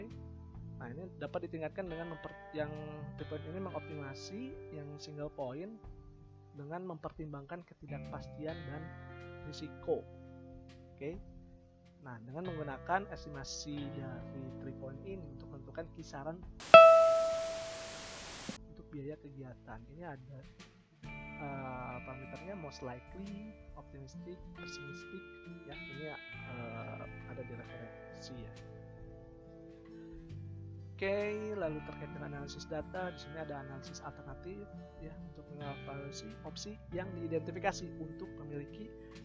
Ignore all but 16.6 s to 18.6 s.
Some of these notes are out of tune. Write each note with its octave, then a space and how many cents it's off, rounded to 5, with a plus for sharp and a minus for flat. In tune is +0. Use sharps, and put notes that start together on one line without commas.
E5 -10